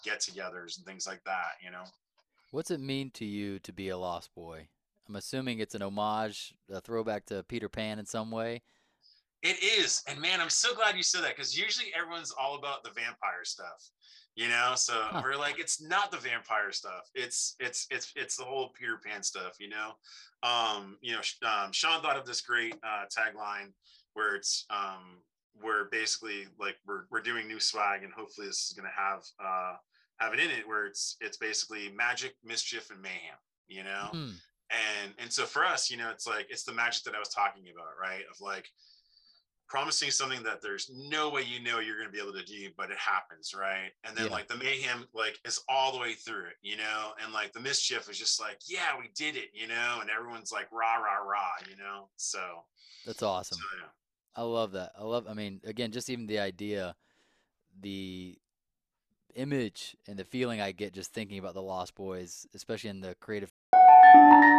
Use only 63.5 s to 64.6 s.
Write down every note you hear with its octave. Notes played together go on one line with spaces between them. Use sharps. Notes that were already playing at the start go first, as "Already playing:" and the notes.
F#5
A5
A6
D4
A#5
A#6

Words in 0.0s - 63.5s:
get-togethers and things like that you know what's it mean to you to be a lost boy i'm assuming it's an homage a throwback to peter pan in some way it is and man i'm so glad you said that because usually everyone's all about the vampire stuff you know so huh. we're like it's not the vampire stuff it's it's it's it's the whole peter pan stuff you know um you know um, sean thought of this great uh tagline where it's um where basically like we're, we're doing new swag and hopefully this is going to have uh have it in it where it's it's basically magic mischief and mayhem you know mm. and and so for us you know it's like it's the magic that i was talking about right of like promising something that there's no way you know you're going to be able to do, but it happens, right? And then yeah. like the mayhem, like is all the way through it, you know, and like the mischief is just like, yeah, we did it, you know, and everyone's like rah rah rah, you know. So that's awesome. So, yeah. I love that. I love. I mean, again, just even the idea, the image and the feeling I get just thinking about the Lost Boys, especially in the creative